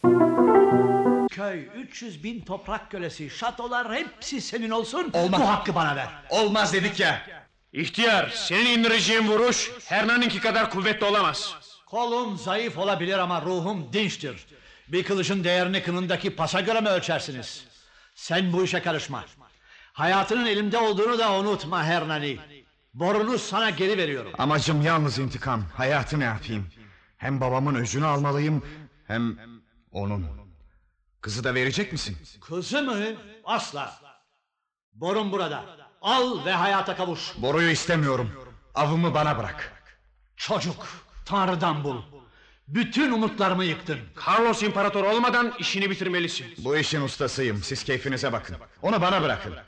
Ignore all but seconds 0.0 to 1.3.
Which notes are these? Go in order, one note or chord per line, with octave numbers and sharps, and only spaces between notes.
B2 F4
E4
B3 F4
A4
G4
B2
B3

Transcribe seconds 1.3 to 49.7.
köy, 300 bin toprak kölesi, şatolar hepsi senin olsun. Olmaz. Bu hakkı bana ver. Olmaz dedik ya. İhtiyar, senin indireceğin vuruş Hernani'ninki kadar kuvvetli olamaz. Kolum zayıf olabilir ama ruhum dinçtir. Bir kılıcın değerini kınındaki pasa göre mi ölçersiniz? Sen bu işe karışma. Hayatının elimde olduğunu da unutma Hernani. Borunu sana geri veriyorum. Amacım yalnız intikam. Hayatı ne yapayım? Hem babamın öcünü almalıyım hem onun. Kızı da verecek misin? Kızı mı? Asla. Borun burada. Al ve hayata kavuş. Boruyu istemiyorum. Avımı bana bırak. Çocuk. Tanrı'dan bul. Bütün umutlarımı yıktın. Carlos imparator olmadan işini bitirmelisin. Bu işin ustasıyım. Siz keyfinize bakın. Onu bana bırakın.